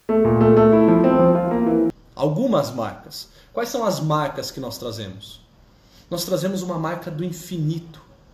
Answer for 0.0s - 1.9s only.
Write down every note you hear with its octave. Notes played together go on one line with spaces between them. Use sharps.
A3
A#2
A3
A3
E4
F3
C4
F3
F4
A#3
E3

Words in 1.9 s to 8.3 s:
algumas marcas. Quais são as marcas que nós trazemos? Nós trazemos uma marca do infinito.